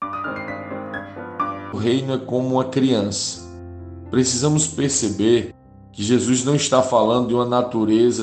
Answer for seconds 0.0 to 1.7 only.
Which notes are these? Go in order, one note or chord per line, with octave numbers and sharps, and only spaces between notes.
G2 D6
D#6
D#3 G#3 C4 F6
C7
G2 B6
D#3 G#3 C4
G2 G#6
F3 B3
G2 D6